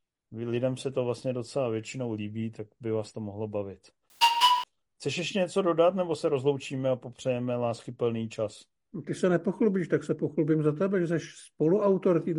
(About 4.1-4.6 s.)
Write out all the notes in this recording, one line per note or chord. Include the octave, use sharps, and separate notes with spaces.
A#5
B5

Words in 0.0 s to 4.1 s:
Lidem se to vlastně docela většinou líbí, tak by vás to mohlo bavit.